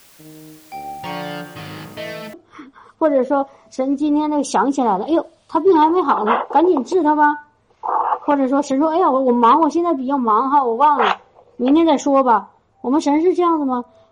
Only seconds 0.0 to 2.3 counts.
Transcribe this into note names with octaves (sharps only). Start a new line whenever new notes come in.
D#3
D2 G5
D3 F3 A#5 C#6 C#7
B1 G#2 D#3
E3 A3 D#5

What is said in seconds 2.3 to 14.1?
或者说，神今天那个想起来了，哎呦，他病还没好呢，赶紧治他吧。或者说神说：“哎呀，我我忙，我现在比较忙哈，我忘了，明天再说吧。”我们神是这样的吗？